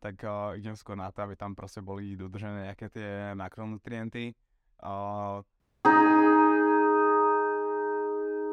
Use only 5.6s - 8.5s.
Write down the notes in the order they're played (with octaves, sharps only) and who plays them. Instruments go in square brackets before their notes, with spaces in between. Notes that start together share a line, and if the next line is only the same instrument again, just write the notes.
[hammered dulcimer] D#4 G#4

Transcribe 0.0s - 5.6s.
tak uh, idem skôr na to, aby tam proste boli dodržené nejaké tie makronutrienty. Uh,